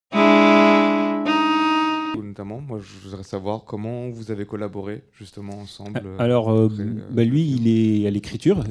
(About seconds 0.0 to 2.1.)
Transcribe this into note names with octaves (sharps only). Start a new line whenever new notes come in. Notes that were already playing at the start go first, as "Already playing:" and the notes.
G#3 D4 E4
D#4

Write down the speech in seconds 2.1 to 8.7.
coup, notamment. Moi, je voudrais savoir comment vous avez collaboré justement ensemble. euh, Alors, euh, après, euh, bah, lui, il est à l'écriture.